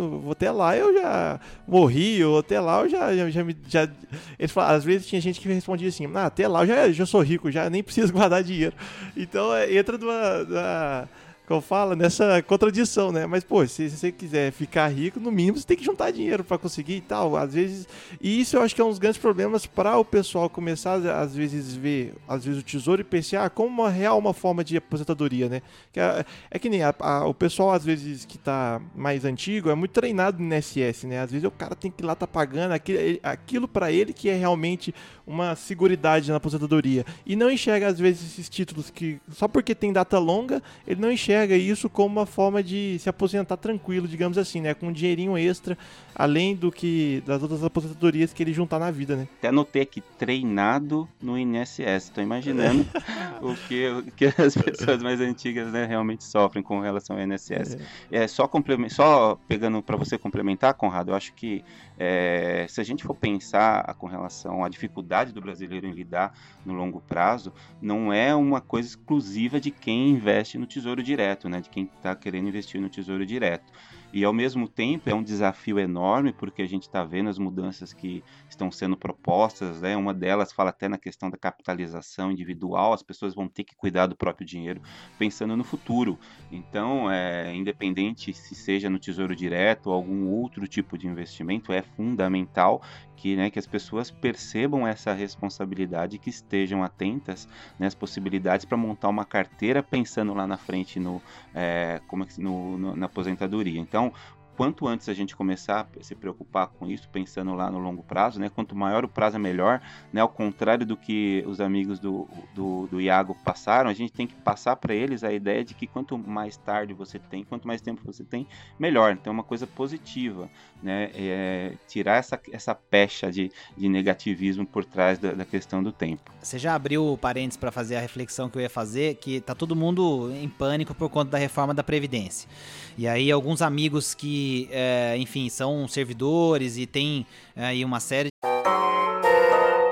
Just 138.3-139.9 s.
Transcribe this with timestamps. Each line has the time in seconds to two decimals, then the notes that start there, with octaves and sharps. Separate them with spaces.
138.43 B2 G5
138.65 G#2 F#3 C6
139.06 A4
139.23 F3 A#4 B4 A5
139.52 D#5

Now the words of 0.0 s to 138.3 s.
vou até lá eu já morri, ou até lá eu já, já, já, já eles falavam, às vezes tinha gente que respondia assim, ah, até lá eu já, já sou rico, já nem preciso guardar dinheiro. Então é, entra numa, que eu falo, nessa contradição, né? Mas, pô, se, se, você quiser ficar rico, no mínimo você tem que juntar dinheiro para conseguir e tal. Às vezes. E isso eu acho que é um dos grandes problemas para o pessoal começar, às vezes, ver, às vezes, o tesouro e PCA como uma real uma forma de aposentadoria, né? Que é, é que nem a, a, o pessoal, às vezes, que tá mais antigo, é muito treinado no INSS, né? Às vezes o cara tem que ir lá tá pagando aquilo, aquilo para ele que é realmente uma seguridade na aposentadoria. E não enxerga, às vezes, esses títulos que, só porque tem data longa, ele não enxerga enxerga isso como uma forma de se aposentar tranquilo, digamos assim, né? Com um dinheirinho extra, além do que das outras aposentadorias que ele juntar na vida, né? Até anotei aqui, treinado no INSS. Estou imaginando o, que, o que as pessoas mais antigas né, realmente sofrem com relação ao INSS. É, é só, só pegando para você complementar, Conrado, eu acho que é, se a gente for pensar com relação à dificuldade do brasileiro em lidar no longo prazo, não é uma coisa exclusiva de quem investe no Tesouro Direto, né, de quem está querendo investir no Tesouro Direto. E ao mesmo tempo é um desafio enorme, porque a gente está vendo as mudanças que estão sendo propostas, né? Uma delas fala até na questão da capitalização individual, as pessoas vão ter que cuidar do próprio dinheiro pensando no futuro. Então, é, independente se seja no Tesouro Direto ou algum outro tipo de investimento, é fundamental que, né, que as pessoas percebam essa responsabilidade, que estejam atentas né, às possibilidades para montar uma carteira pensando lá na frente no, é, como é que, no, no, na aposentadoria. Então, quanto antes a gente começar a se preocupar com isso, pensando lá no longo prazo, né? Quanto maior o prazo é melhor, né? Ao contrário do que os amigos do, do, do Iago passaram, a gente tem que passar para eles a ideia de que quanto mais tarde você tem, quanto mais tempo você tem, melhor. Então é uma coisa positiva, né? É tirar essa, essa pecha de, de negativismo por trás da, da questão do tempo. Você já abriu parênteses para fazer a reflexão que eu ia fazer, que tá todo mundo em pânico por conta da reforma da Previdência. E aí alguns amigos que, é, enfim, são servidores e têm é, aí uma série